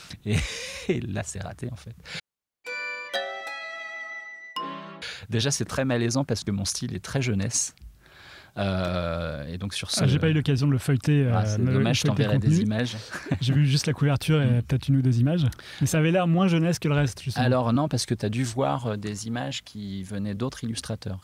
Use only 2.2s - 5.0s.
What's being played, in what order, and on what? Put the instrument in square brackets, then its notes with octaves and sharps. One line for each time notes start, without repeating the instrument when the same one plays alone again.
[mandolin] B4 [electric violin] D5 D7
[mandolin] G4 [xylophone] C#5 F5 A6 [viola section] E5 [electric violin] B6
[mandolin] G#5
[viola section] E3 G3 C#4 [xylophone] C6